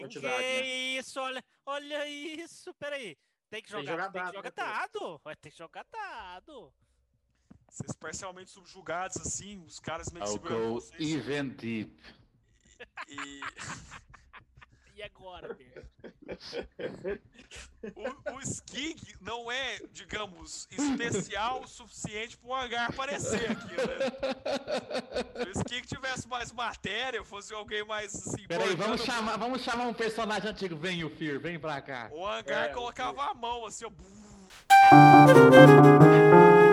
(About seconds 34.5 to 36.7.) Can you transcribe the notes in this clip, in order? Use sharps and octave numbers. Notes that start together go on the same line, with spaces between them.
G5
D3
D3
C5
C3 A#4
C5
D3
G#4
D3
G#4
D#3 G#4
F3